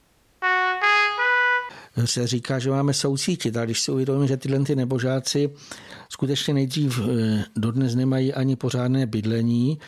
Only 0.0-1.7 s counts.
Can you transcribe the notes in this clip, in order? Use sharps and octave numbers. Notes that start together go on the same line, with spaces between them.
F#4
G#4
B4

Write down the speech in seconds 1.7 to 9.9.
se říká, že máme soucítit. A když si uvědomíme, že tyhle ty nebožáci skutečně nejdřív eh, dodnes nemají ani pořádné bydlení,